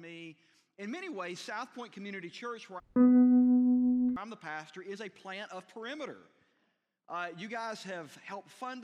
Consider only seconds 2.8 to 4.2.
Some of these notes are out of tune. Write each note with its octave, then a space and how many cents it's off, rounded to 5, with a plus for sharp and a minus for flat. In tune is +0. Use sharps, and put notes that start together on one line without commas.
B3 +15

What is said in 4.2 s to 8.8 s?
I'm the pastor, is a plant of perimeter. Uh, you guys have helped fund